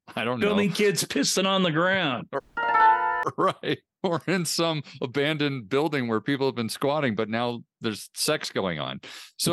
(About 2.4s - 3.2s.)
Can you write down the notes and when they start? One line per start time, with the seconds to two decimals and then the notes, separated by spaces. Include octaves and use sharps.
2.57 A#4
2.63 F5
2.68 A5
2.74 A4
2.80 B4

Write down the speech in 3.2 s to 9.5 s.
right or in some abandoned building where people have been squatting but now there's sex going on so